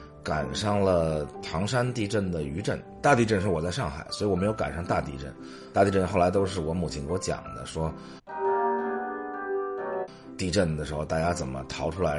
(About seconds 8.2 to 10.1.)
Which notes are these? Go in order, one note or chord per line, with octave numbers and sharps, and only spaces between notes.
G3 D#4 B4
A#2 A#3
B3 D4 G#4
G4
B2 F#3 G5
E5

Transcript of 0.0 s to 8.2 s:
赶上了唐山地震的余震。大地震是我在上海，所以我没有赶上大地震。大地震后来都是我母亲给我讲的，说。